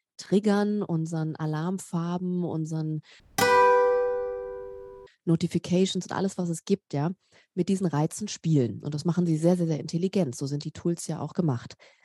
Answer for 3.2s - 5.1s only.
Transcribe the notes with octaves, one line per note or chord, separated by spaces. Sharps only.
G4 B4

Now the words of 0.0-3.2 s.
Triggern, unseren Alarmfarben, unseren